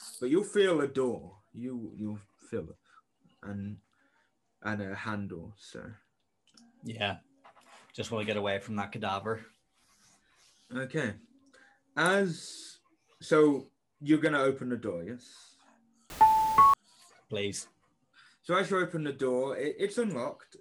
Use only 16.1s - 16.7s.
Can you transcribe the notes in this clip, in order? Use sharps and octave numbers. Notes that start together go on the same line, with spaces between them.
A5
C#6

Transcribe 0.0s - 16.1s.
but you'll feel a door. You you'll feel it, and and a handle. So Yeah. Just want to get away from that cadaver. okay, as so you're gonna open the door, yes.